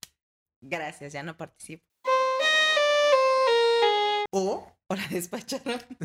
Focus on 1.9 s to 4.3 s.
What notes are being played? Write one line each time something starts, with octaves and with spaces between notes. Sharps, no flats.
C5
D#5
D5
C5
A#4
G#4